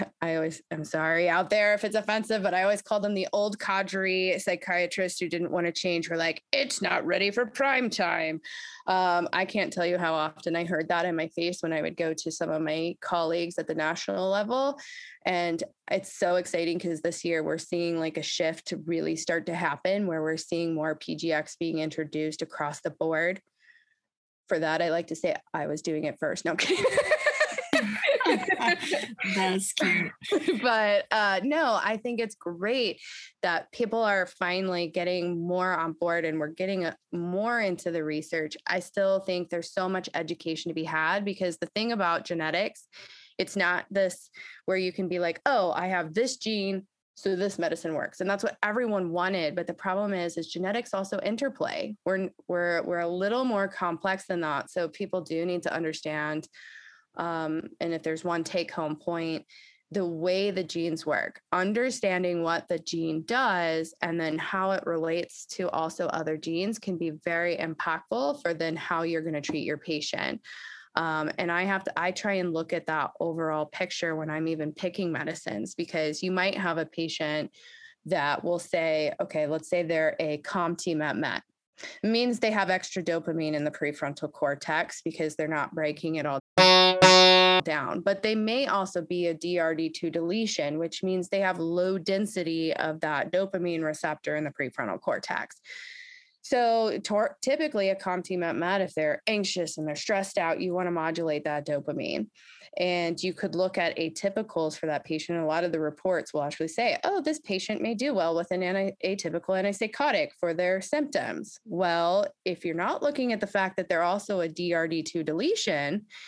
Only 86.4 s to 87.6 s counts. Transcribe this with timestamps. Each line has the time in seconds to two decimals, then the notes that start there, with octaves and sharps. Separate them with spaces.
86.58 F#3
87.02 F#3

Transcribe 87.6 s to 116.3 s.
down. But they may also be a DRD2 deletion, which means they have low density of that dopamine receptor in the prefrontal cortex. So tor- typically a COMT-MET, if they're anxious and they're stressed out, you want to modulate that dopamine. And you could look at atypicals for that patient. A lot of the reports will actually say, oh, this patient may do well with an anti- atypical antipsychotic for their symptoms. Well, if you're not looking at the fact that they're also a DRD2 deletion,